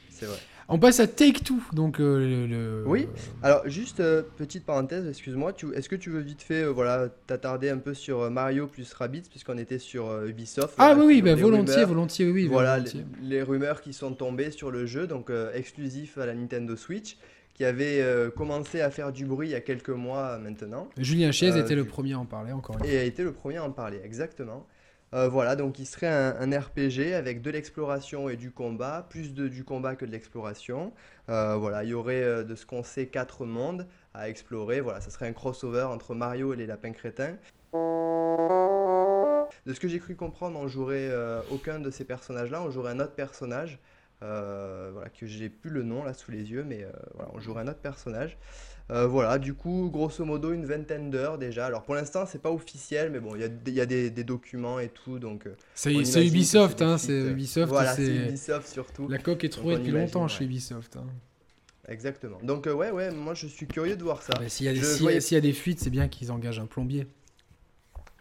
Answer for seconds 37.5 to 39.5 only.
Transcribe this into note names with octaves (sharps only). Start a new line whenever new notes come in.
E3
E3
F#3
G3
F#3
G3
D4